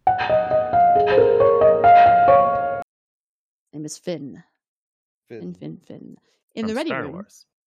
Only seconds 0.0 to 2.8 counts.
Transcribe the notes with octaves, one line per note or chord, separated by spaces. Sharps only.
F#5
D#5
D#5
F5
G#4
C5
A#4
C#5
D#5
F5
F5
C#5